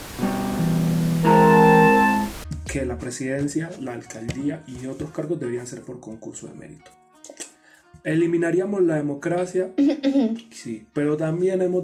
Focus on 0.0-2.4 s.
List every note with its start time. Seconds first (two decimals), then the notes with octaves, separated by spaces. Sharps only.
0.19 B2 G3
0.59 E3
1.25 G#3 C4 E4 A#4 A5 A#5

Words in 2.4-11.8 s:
que la presidencia, la alcaldía y otros cargos deberían ser por concurso de mérito. Eliminaríamos la democracia, sí, pero también hemos